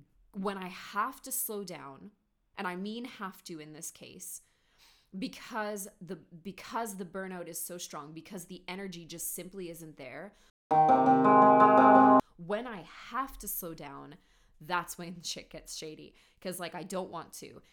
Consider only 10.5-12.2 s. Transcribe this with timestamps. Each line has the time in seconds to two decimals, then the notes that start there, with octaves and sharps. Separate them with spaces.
10.71 D#3
10.89 C3
11.06 C3
11.24 G#3
11.42 G#3
11.60 G#3
11.77 C3
11.95 C3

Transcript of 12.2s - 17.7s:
when i have to slow down that's when shit gets shady because like I don't want to.